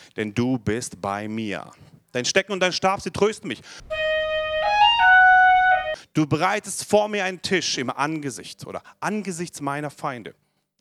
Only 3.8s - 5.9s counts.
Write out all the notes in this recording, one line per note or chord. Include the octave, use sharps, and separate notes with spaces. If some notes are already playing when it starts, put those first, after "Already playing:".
D#5
G#5
A#5
F#5
D#5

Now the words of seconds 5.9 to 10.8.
Du bereitest vor mir einen Tisch im Angesicht oder angesichts meiner Feinde.